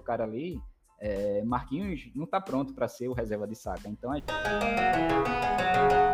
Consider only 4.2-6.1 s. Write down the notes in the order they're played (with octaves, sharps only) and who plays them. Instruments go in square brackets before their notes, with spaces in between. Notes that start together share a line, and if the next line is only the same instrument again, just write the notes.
[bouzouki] D#4
G#3
A#3
F#3
E3
C#3
B3
G#3
F#3
C#3
F#3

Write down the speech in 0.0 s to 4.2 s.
cara ali, é, Marquinhos não está pronto para ser o reserva de saca. Então a